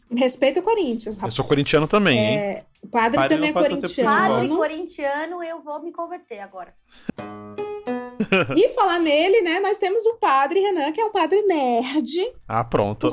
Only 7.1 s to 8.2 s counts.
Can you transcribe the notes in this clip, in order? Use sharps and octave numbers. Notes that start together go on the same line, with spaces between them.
G#2
G#4
B3